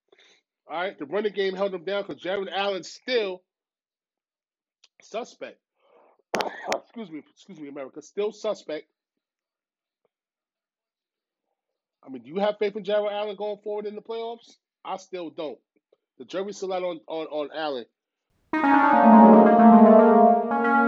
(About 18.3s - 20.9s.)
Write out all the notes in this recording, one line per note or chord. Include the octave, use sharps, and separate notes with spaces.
D#4
C#4
D4
D#4
A#3
A3
G#3
F#3
A#3
A#3
A3
G#3
A3
A#3
C#4
C#4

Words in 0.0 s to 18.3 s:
All right, the running game held them down because Jared Allen still suspect. excuse me, excuse me, America, still suspect. I mean, do you have faith in Jared Allen going forward in the playoffs? I still don't. The jury's still out on, on, on Allen.